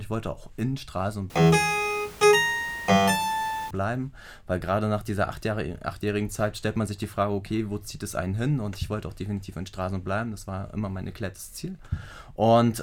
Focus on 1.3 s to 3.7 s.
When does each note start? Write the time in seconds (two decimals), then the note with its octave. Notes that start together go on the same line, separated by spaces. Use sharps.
1.36 E2
1.53 G#4
2.21 G#4
2.33 A#5
2.88 G2
3.08 A5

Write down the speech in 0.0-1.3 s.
ich wollte auch in Stralsund